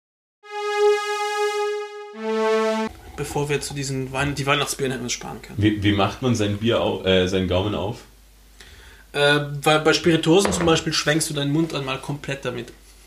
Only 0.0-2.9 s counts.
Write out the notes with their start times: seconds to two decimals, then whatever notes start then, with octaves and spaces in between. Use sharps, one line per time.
0.43 G#4
2.13 A3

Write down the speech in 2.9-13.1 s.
bevor wir zu diesen Wein die Weihnachtsbieren hätten sparen können. Wie, wie macht man sein Bier au, äh, seinen Gaumen auf? Äh, weil bei Spirituosen zum Beispiel schwenkst du deinen Mund einmal komplett damit.